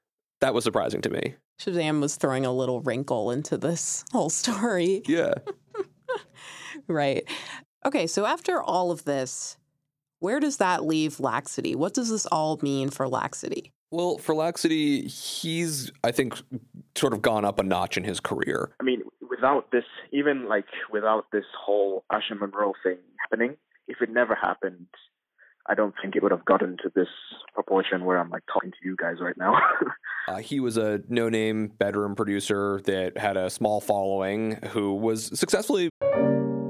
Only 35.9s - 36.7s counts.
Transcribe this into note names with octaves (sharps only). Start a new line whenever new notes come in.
C#5
C#3 G3 A#3 C#4 D5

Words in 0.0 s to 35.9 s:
That was surprising to me. Shazam was throwing a little wrinkle into this whole story. Yeah. right. Okay, so after all of this, where does that leave laxcity? What does this all mean for laxcity? Well, for laxcity, he's, I think, sort of gone up a notch in his career. I mean, without this, even like without this whole Asher Monroe thing happening, if it never happened, I don't think it would have gotten to this proportion where I'm like talking to you guys right now. uh, he was a no-name bedroom producer that had a small following, who was successfully